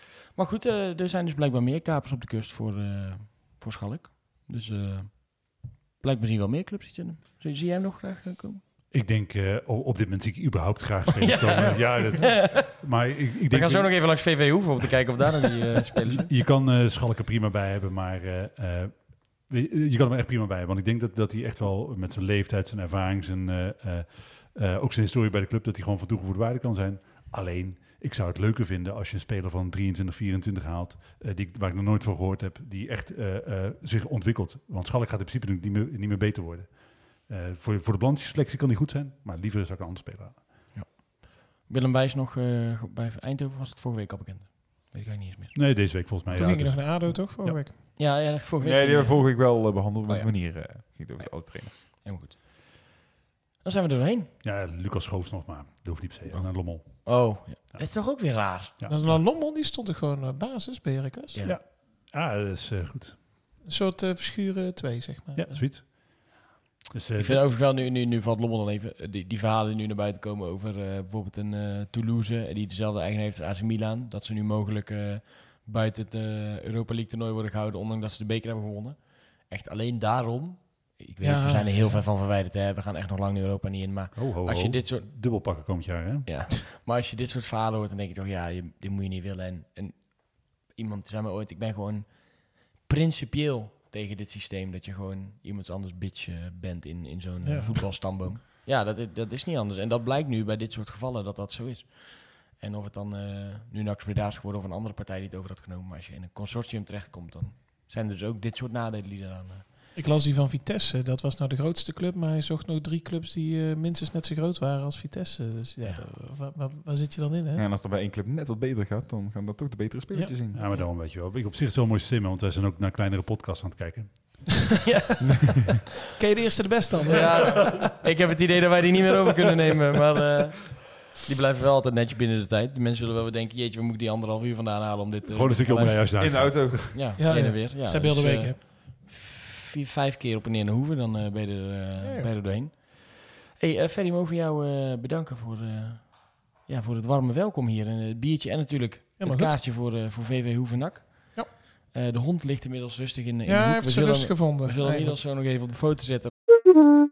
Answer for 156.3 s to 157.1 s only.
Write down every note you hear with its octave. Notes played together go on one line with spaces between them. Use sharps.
A#4
F#4
D#4
D4